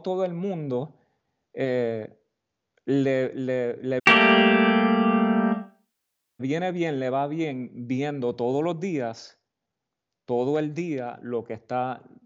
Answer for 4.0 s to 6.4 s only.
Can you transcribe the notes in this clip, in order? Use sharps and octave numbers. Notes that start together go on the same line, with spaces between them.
G3 A3 A#3 G4